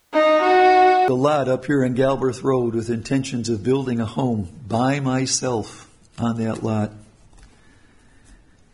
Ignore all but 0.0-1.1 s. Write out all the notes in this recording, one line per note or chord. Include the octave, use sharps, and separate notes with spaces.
D#4
F#4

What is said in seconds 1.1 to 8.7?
a lot up here in Galbraith Road with intentions of building a home by myself on that lot.